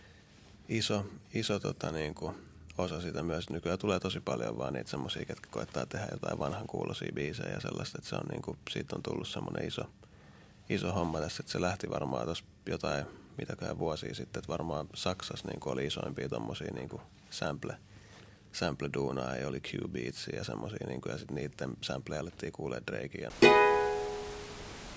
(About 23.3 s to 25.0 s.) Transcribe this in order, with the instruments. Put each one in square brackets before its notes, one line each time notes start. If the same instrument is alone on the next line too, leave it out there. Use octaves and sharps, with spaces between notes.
[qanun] G#4 B4 D#5 F#5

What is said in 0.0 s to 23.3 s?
iso, iso tota niinku osa sitä myös. Nykyään tulee tosi paljon vaan niitä semmoisia, ketkä koettaa tehdä jotain vanhan kuulosia biisejä ja sellaista. Että se on niinku, siitä on tullut semmoinen iso, iso homma tässä. Että se lähti varmaan tuossa jotain, mitäköhän vuosia sitten. Että varmaan Saksassa niinku oli isoimpia tommosia niinku sample, sample-duunaa, ei oli Q-beatsia ja semmosia, niin ja sitten niiden sampleja alettiin kuulee Drakein ja